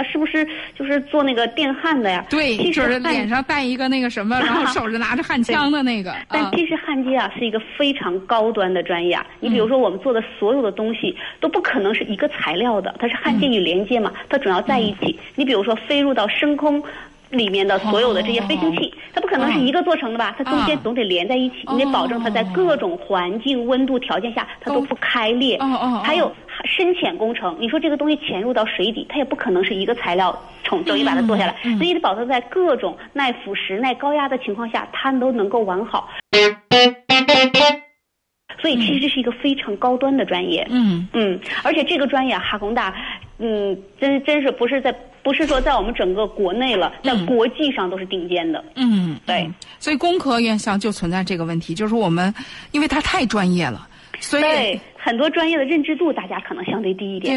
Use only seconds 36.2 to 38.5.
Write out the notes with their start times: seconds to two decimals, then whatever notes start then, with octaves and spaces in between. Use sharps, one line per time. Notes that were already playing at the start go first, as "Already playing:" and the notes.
36.34 G#3
36.72 B3
37.10 C4
37.29 D4
37.35 C4
37.55 C4
37.60 D4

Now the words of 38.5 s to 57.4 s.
所以其实这是一个非常高端的专业。嗯嗯，而且这个专业啊哈工大，嗯，真真是不是在不是说在我们整个国内了，在嗯国际上都是顶尖的。嗯，对嗯。所以工科院校就存在这个问题，就是我们因为它太专业了。所以对很多专业的认知度，大家可能相对低一点。